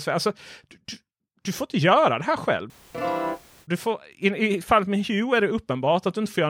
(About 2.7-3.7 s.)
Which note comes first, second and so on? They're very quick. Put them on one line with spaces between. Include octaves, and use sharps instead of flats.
E3 D4 F3 E4 G3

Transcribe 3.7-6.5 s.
Du får, i, I fallet med Hue är det uppenbart att du inte får, göra